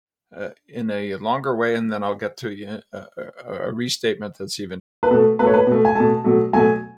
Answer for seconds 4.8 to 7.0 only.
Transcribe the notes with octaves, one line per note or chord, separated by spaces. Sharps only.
B4
B2 A3 A4
B2 A3 B4
C#5
B4
B2 A3
G#5
B2 A3 A5
B2 F#3 A3
B2 F#3 A3 G#5